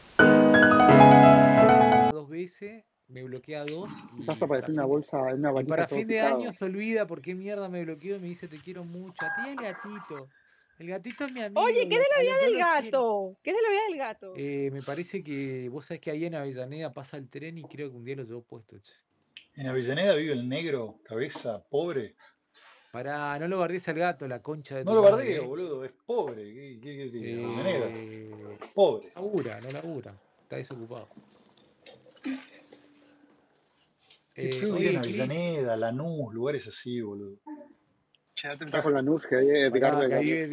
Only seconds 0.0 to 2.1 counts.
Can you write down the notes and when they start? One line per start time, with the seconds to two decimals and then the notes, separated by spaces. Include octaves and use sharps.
0.19 D#3 G#3 B3 F#6
0.54 G#6
0.62 F#6
0.71 D#6
0.80 F#5
0.89 C#3 G#3 B3 E5
1.00 G#5
1.11 F#5
1.23 E5
1.34 E5
1.57 B2 A3 E5
1.69 F#5
1.81 G#5
1.92 F#5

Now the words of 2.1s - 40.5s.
dos veces, me bloquea dos Vas y a para parecer una bolsa, una y valija para fin de picado. año se olvida por qué mierda me bloqueó y me dice te quiero mucho. A ti y al gatito. El gatito es mi amigo Oye, ¿qué a, es de la a vida del gato? ¿Qué es de la vida del gato? Eh, me parece que vos sabés que ahí en Avellaneda pasa el tren y creo que un día lo llevó puesto, che. En Avellaneda vive el negro, cabeza, pobre. Pará, no lo bardees al gato, la concha de No tu lo madre, bardeo, ¿eh? boludo, es pobre. ¿Qué, qué, qué digo? Avellaneda, Eh, pobre. labura, no labura. Está desocupado. Qué Eh, feo en Avellaneda, Lanús, lugares así, boludo. Está con la nus que hay Edgardo que ahí Edgardo.